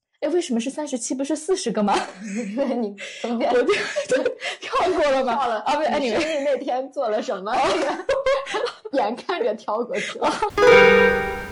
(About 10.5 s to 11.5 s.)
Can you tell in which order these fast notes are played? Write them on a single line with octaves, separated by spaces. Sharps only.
G#4 B4 A#4 G3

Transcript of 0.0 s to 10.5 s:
哎，为什么是三十七，不是四十个吗？对 你中间我就就跳过了吗？跳了啊，不是，哎，你生日那天做了什么？眼看着跳过去了。